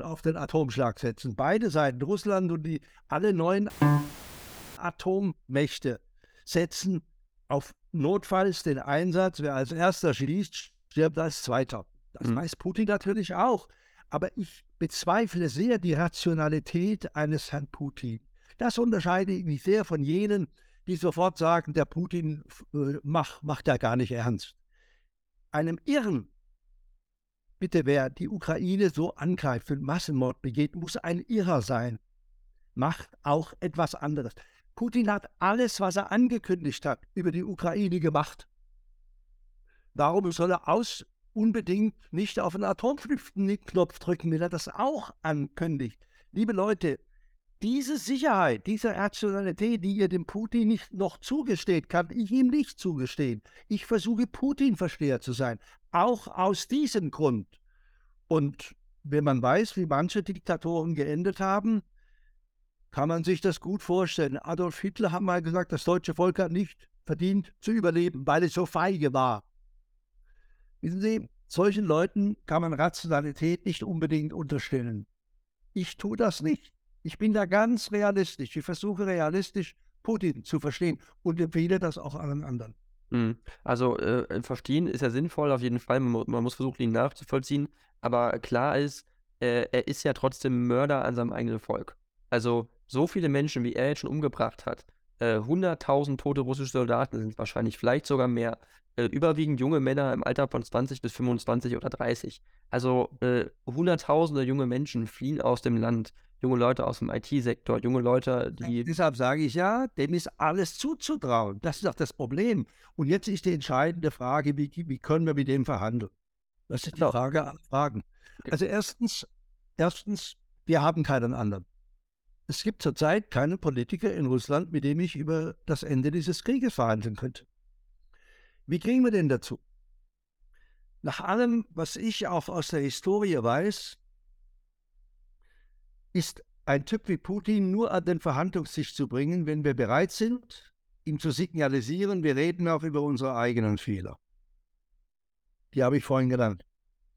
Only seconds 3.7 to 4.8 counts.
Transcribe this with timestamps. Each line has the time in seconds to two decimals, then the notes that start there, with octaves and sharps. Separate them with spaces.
3.82 D3